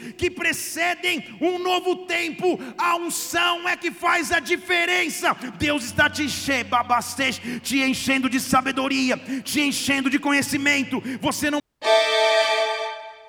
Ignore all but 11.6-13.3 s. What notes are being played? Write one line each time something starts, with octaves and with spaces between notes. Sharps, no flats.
A4 D#5 E5 A5 D6 G6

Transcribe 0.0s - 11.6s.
que precedem um novo tempo, a unção é que faz a diferença. Deus está te te enchendo de sabedoria, te enchendo de conhecimento. Você não